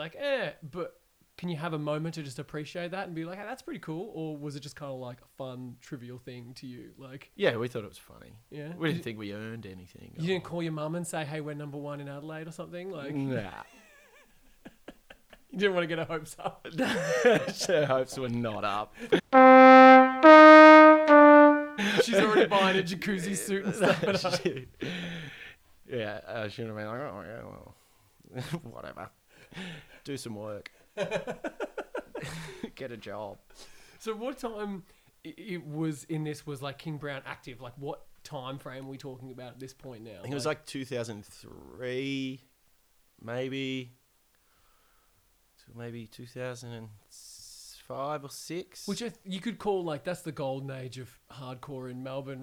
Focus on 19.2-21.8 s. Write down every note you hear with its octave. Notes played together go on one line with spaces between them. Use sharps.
C4
D#4
D4